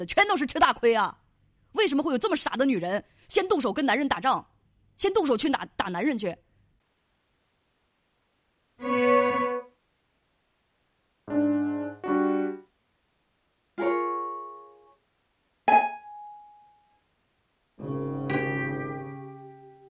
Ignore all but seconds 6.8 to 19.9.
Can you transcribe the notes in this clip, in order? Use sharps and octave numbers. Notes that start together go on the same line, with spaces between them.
B3 C#5
G#2 D4
G3 D4 F#4
F4 G#4 A#4 C#5
G#5
G#1 C#3
G4